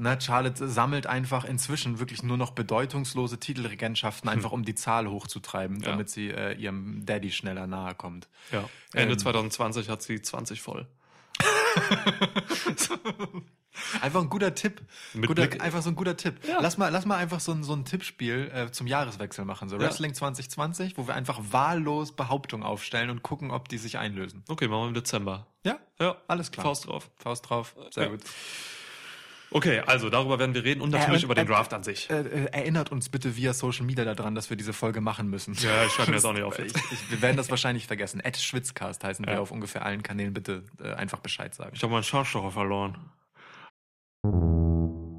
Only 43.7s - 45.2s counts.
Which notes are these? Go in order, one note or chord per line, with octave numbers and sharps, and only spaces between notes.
G#2
F2
E2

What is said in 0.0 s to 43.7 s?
Ne? Charlotte sammelt einfach inzwischen wirklich nur noch bedeutungslose Titelregentschaften, einfach um die Zahl hochzutreiben, Ja. damit sie äh, ihrem Daddy schneller nahe kommt. Ja. Ende Ähm. 2020 hat sie 20 voll. Einfach ein guter Tipp. Guter, einfach so ein guter Tipp. Lass mal, lass mal einfach so ein, so ein Tippspiel äh, zum Jahreswechsel machen. So Ja. Wrestling 2020, wo wir einfach wahllos Behauptungen aufstellen und gucken, ob die sich einlösen. Okay, machen wir im Dezember. Ja? Ja, Alles klar. Faust drauf. Faust drauf. Sehr Ja. gut. Okay, also darüber werden wir reden und natürlich Äh, über den äh, Draft an sich. Äh, äh, erinnert uns bitte via Social Media daran, dass wir diese Folge machen müssen. Ja, ich schreibe mir das auch nicht auf Ich, ich, wir werden das wahrscheinlich vergessen. At Schwitzcast heißen wir Ja. auf ungefähr allen Kanälen. Bitte äh, einfach Bescheid sagen. Ich habe meinen Schornstocher verloren.